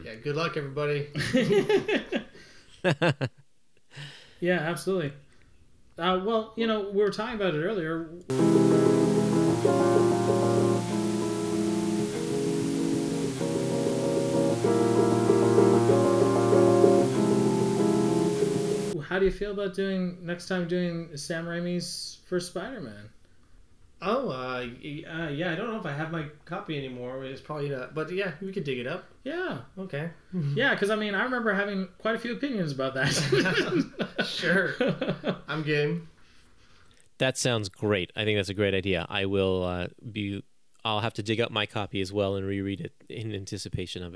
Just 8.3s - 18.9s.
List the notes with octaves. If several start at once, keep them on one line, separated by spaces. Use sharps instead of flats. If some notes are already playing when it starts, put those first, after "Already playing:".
Already playing: C3
E3 G#3 E4
C3
E3 G#3 E4
C3
E3 G#3 E4
C3
E3 G#3 E4
A#2
G3 C#4 F4
A#2
G3 C#4 F4
A#2
G3 C#4 F4
A#2
G3 C#4 F4
F3
G#3 E4
F3
G#3 E4
F3
G#3 E4
F3
G#3 E4
C#3
E3 A#3
C#3
E3 A#3
C#3
E3 A#3
C#3
E3 A#3
C3
E3 A#3 C#4
C3
E3 A#3 C#4
C3
E3 A#3 C#4
C3
E3 A#3 C#4
A#2
G3 A#3 E4
A#2
G3 A#3 E4
A#2
G3 A#3 E4
A#2
G3 A#3 E4
A#2
G3 C#4 F4
A#2
G3 C#4 F4
A#2
G3 C#4 F4
A#2
G3 C#4 F4
C3
F3 G#3 E4
C3
F3 G#3 E4
C3
F3 G#3 E4
C3
F3 G#3 E4
C#3
E3 G3
C#3
E3 G3